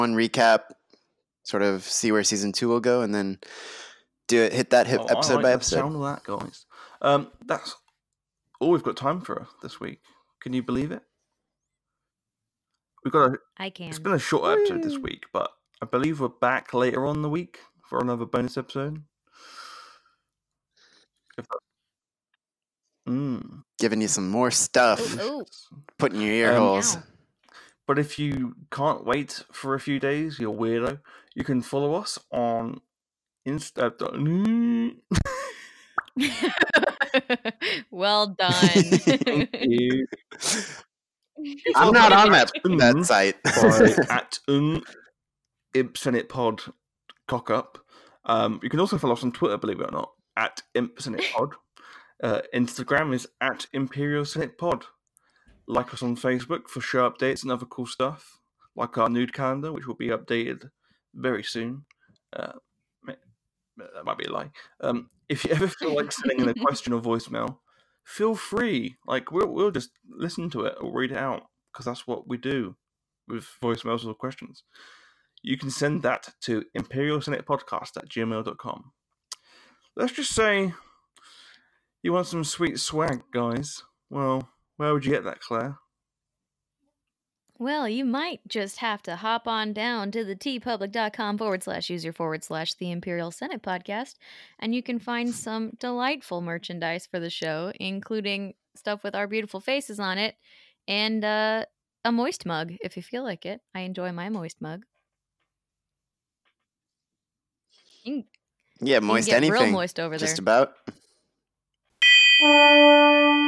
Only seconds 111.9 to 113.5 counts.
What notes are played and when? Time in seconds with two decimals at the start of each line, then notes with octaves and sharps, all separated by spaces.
112.02 B6 D#7 G7
112.42 D4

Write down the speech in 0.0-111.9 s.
one recap. Sort of see where season two will go, and then do it. Hit that hip Oh, I episode like by the episode. sound of that, guys. Um, that's all we've got time for this week. Can you believe it? We've got a I can. It's been a short episode this week, but I believe we're back later on in the week for another bonus episode. If that... Mm. Giving you some more stuff, Ooh, ooh. putting your ear Um, holes. Meow. But if you can't wait for a few days, you're weirdo. You can follow us on Insta. well done. Thank you. I'm not on that that site. at um, Impsenate Pod cock up. Um, you can also follow us on Twitter, believe it or not, at Impsenate Pod. Uh, Instagram is at Imperial Senate Pod. Like us on Facebook for show updates and other cool stuff, like our nude calendar, which will be updated very soon. Uh, that might be a lie. Um, if you ever feel like sending in a question or voicemail, feel free. Like we'll we'll just listen to it or read it out because that's what we do with voicemails or questions. You can send that to Imperial Senate Podcast at gmail.com. Let's just say you want some sweet swag, guys. Well, where would you get that, Claire? well, you might just have to hop on down to the teepublic.com forward slash user forward slash the Imperial Senate podcast, and you can find some delightful merchandise for the show, including stuff with our beautiful faces on it and uh, a moist mug if you feel like it. I enjoy my moist mug. You can, yeah, you can moist get anything. real moist over there. Just about.